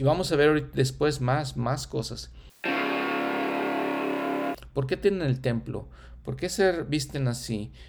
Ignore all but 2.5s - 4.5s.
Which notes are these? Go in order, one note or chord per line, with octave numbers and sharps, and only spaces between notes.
C#3 F3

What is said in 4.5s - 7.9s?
¿Por qué tienen el templo? ¿Por qué se visten así?